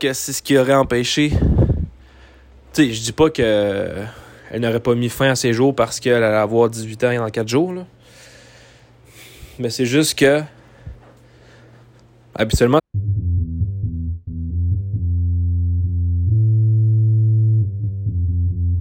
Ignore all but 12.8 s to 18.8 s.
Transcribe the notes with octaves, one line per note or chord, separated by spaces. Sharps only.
G2
G2
F2
E2
G2
E2
E2
F2
G2
F2
F2
A2
G2
G2
F2
F2
F2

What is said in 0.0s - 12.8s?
que c'est ce qui aurait empêché. Tu sais, je dis pas que elle n'aurait pas mis fin à ses jours parce qu'elle allait avoir 18 ans dans 4 jours. Là mais c'est juste que habituellement,